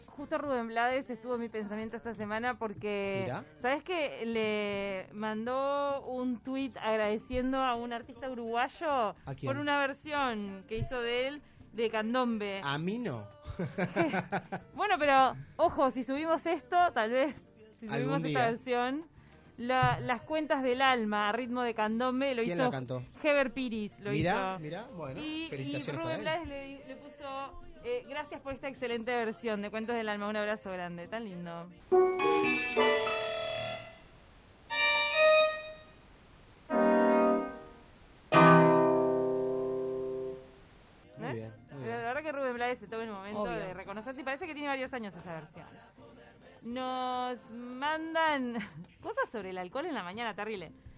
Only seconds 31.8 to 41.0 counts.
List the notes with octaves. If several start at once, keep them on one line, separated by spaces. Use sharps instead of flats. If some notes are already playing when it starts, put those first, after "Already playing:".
F#4
C2 D#4 G4 A#4 G#5 C#6
B3 D7 E7
A4 D5 E5 F5 B5
E6
D5 A#5
D#5 D#6
G3 A#3 B3 C#4 D#4
C3 E3 D#5